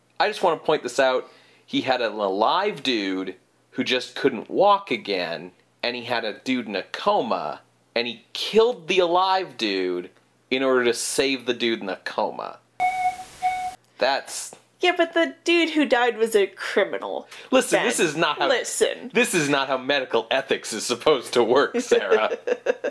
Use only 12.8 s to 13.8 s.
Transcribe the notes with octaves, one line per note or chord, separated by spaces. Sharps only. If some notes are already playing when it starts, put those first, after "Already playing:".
Already playing: F#5
F#5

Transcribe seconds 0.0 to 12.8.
I just want to point this out. He had an alive dude who just couldn't walk again, and he had a dude in a coma, and he killed the alive dude in order to save the dude in the coma.